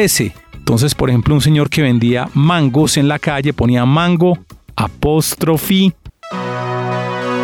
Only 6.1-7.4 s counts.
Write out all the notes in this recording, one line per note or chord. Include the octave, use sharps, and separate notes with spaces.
E5
B2 F#3 B3 D#5
B2 F#3 B3 B4
C#5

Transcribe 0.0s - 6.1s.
S. Entonces, por ejemplo, un señor que vendía mangos en la calle ponía mango, apóstrofe